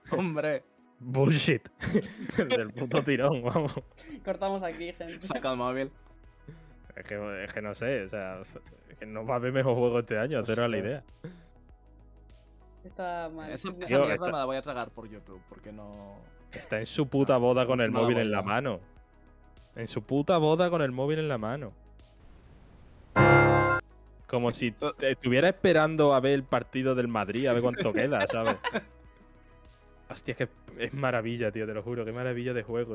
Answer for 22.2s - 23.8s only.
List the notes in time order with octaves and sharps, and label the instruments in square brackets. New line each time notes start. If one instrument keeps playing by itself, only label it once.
[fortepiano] C#2 G#2 [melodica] C5 F5